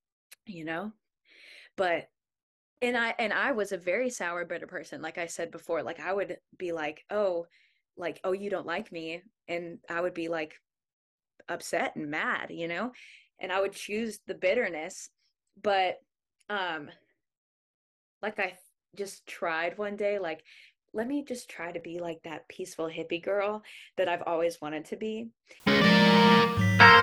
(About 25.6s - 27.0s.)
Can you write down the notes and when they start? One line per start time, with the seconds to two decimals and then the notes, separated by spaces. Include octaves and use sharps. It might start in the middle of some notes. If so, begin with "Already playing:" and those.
25.67 G#3 C#4
25.81 F3 G#3 A#4 D5
26.57 G#2 F#3 B6
26.80 A#3 A4 A#4 C5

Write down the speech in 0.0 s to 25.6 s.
you know? But and i and i was a very sour bitter person like i said before like i would be like oh like oh you don't like me and i would be like upset and mad you know? And i would choose the bitterness but um like i just tried one day like let me just try to be like that peaceful hippie girl that i've always wanted to be.